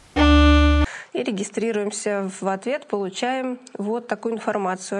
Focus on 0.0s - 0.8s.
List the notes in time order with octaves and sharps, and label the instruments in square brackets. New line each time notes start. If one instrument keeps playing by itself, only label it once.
[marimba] D2 [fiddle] D4